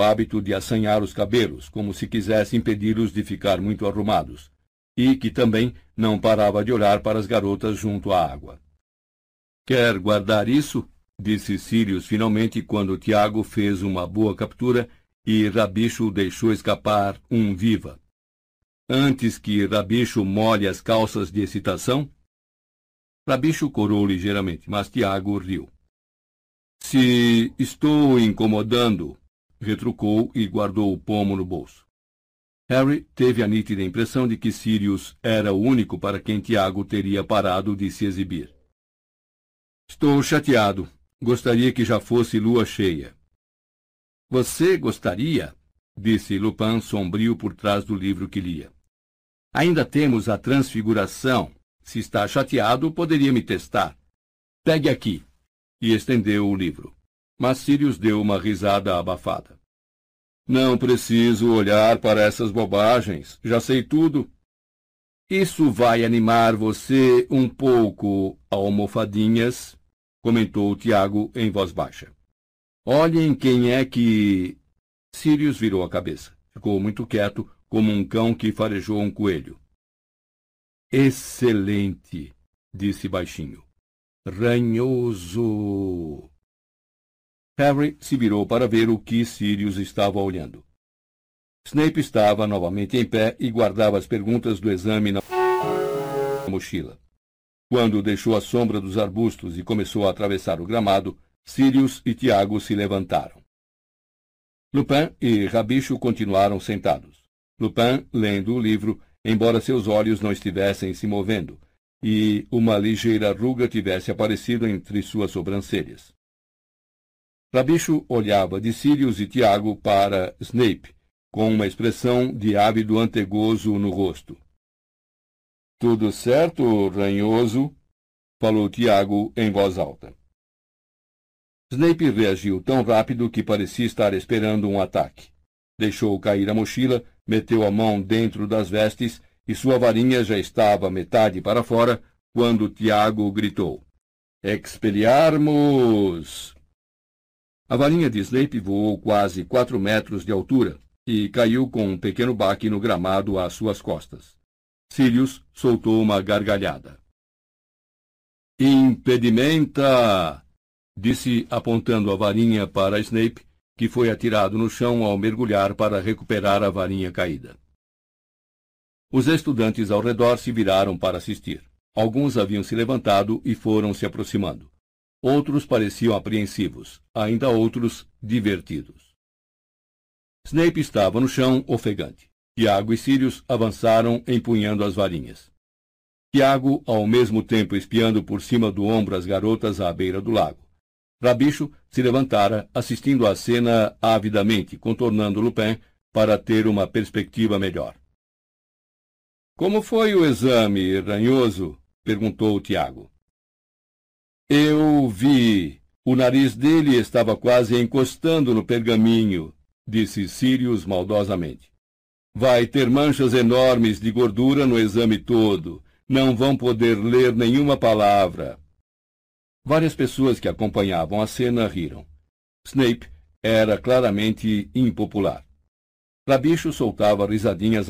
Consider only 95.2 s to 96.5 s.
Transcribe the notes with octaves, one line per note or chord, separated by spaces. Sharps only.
F#4 A5
D#3 F#3 G#4 E5
C#3